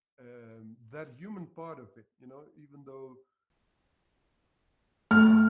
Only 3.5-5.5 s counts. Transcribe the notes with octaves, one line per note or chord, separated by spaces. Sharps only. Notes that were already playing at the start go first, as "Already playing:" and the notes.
A3 F6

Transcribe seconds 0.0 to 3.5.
um that human part of it you know even though